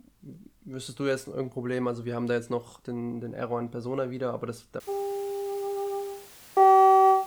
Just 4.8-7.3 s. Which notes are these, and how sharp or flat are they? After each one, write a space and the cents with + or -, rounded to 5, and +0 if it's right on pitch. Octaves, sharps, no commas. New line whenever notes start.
G4 +30
G4 -40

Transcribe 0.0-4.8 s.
Wüsstest du jetzt irgendein Problem? Also wir haben da jetzt noch den, den Error in Persona wieder, aber das, da